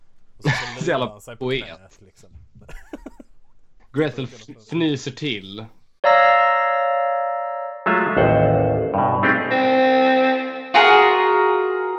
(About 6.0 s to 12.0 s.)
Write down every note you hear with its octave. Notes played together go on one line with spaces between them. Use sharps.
C#5 D5 F5 A#5 E6 A#6
F#3 G#3 A3 F4 E5
A1 D#2 C5 F#5
G2 B2
A3 C4 D4 D#4 G4 G#4
C4
F4 F#4 G#4 A#4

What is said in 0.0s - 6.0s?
Och så, så Så lutar han sig på knät liksom. Gretel fnyser till.